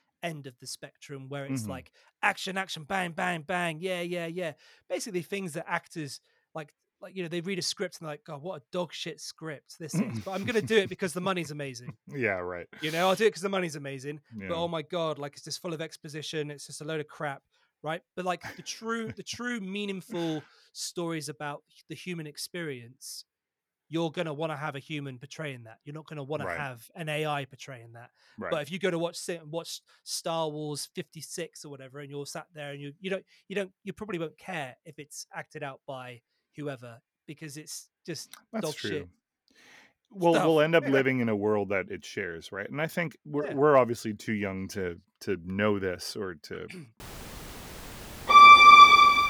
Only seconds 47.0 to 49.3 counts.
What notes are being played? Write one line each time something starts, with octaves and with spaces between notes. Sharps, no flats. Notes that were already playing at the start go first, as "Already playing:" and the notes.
D6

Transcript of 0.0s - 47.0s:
end of the spectrum where it's Mhm. like action action bang bang bang yeah yeah yeah basically things that actors like like you know they read a script and they're like god what a dog shit script this is but i'm gonna do it because the money's amazing yeah right you know i'll do it because the money's amazing yeah. but oh my god like it's just full of exposition it's just a load of crap right but like the true the true meaningful stories about the human experience you're going to want to have a human portraying that you're not going to want Right. to have an ai portraying that right but if you go to watch watch star wars 56 or whatever and you're sat there and you you don't you don't you probably won't care if it's acted out by whoever because it's just That's dog true. shit we'll stuff. we'll end up Yeah. living in a world that it shares, right? And I think we're Yeah. we're obviously too young to to know this or to